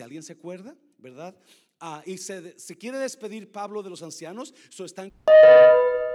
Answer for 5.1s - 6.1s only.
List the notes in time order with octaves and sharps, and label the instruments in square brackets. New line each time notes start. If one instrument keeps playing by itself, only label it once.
[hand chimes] D#5
B4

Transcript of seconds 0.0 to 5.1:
¿Alguien se acuerda? ¿Verdad? Ah, y se, quiere despedir Pablo de los ancianos. So están